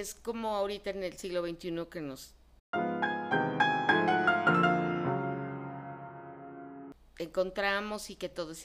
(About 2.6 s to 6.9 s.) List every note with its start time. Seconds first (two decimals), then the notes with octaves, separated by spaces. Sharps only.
2.73 G#2 F3 G#3 B3 F5 F6
3.02 G#5 G#6
3.31 E2 C3 D#3 G#3 B3 G5 G6
3.60 G#5 G#6
3.88 G#2 F3 A3 G#5 G#6
4.08 F#5 F#6
4.27 F5 F6
4.47 F2 D3 F3 A#3 F6
4.55 E6
4.63 F5 F6
5.05 C#2 C#3 F#3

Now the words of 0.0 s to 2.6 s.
es como ahorita en el siglo XXI que nos